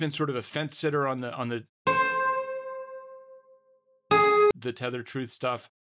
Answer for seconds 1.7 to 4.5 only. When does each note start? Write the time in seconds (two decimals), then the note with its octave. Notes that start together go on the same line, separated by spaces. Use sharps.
1.87 C5
4.11 G#4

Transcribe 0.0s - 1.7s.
been sort of a fence sitter on the on the